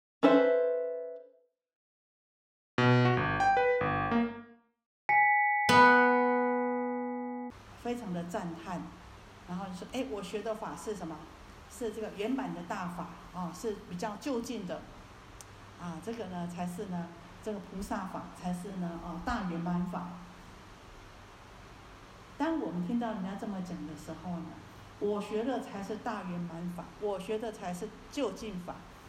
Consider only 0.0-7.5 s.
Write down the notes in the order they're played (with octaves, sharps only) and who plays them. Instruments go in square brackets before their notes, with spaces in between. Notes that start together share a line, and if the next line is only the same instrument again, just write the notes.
[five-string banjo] C#4 A4 B4 C5 E5
[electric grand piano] B2
F#4
G1
G5
B4
G1
A#3
[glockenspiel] G#5 B6 C#7
[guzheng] B3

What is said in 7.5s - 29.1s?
非常的赞叹，然后说：“哎，我学的法是什么？是这个圆满的大法啊，是比较就近的啊，这个呢才是呢，这个菩萨法才是呢，哦，大圆满法。”当我们听到人家这么讲的时候呢？我学的才是大圆满法，我学的才是就近法。